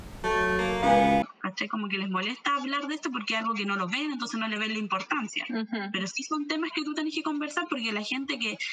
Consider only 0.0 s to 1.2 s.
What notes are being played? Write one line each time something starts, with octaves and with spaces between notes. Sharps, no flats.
F#3 A3
A#3
C#2 B3 F5 G#5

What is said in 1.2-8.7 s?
¿cachai? Como que les molesta hablar de esto porque es algo que no lo ven, entonces no le ven la importancia. Pero sí son temas que tú tenés que conversar porque la gente que